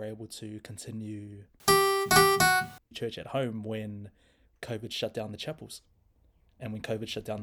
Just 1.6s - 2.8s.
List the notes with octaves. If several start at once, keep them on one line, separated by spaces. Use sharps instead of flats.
G4
F#4
G4
F#4